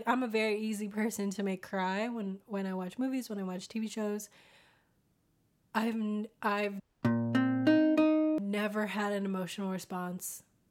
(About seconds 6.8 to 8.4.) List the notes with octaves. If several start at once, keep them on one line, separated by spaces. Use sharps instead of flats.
A#2
C4
D#4
D#4